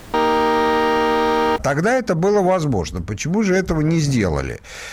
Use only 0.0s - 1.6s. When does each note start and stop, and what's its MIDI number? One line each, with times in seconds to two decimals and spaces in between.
0.14 1.56 58
0.14 1.56 63
0.14 1.56 67
0.14 1.56 70